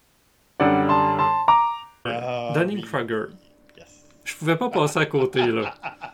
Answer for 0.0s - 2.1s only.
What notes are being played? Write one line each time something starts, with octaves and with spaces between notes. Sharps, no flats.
F#2 D3 G3 D5 F#5
A5 C6
A5 C6
A#5 D6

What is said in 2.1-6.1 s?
Ah, Dunning-Kruger. Je pouvais pas passer à côté, là.